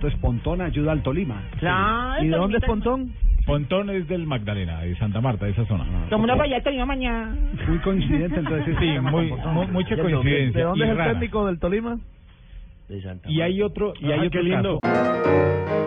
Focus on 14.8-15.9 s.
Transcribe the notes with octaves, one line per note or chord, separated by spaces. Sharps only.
A#2 F3 G#3 B3 F5
D#5
D#5
A#4
F#2 D3 F#3 A#4
D#3 G#3